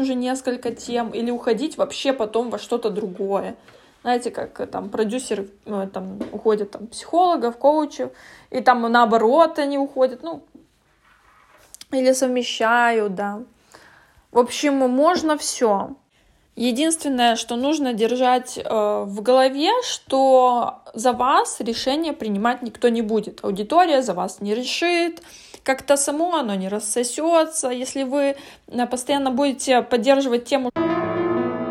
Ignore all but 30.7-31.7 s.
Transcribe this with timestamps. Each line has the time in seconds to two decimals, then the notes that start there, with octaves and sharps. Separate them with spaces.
30.76 A#1 E4
30.90 F4
30.97 F#4
31.03 A2
31.17 F4
31.30 A#1
31.37 B3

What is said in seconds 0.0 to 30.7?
уже несколько тем или уходить вообще потом во что-то другое. Знаете, как э, там продюсеры там, уходят там, психологов, коучев, и там наоборот они уходят. Ну, или совмещаю, да. В общем, можно все. Единственное, что нужно держать э, в голове, что за вас решение принимать никто не будет. Аудитория за вас не решит, как-то само оно не рассосется. Если вы э, постоянно будете поддерживать тему,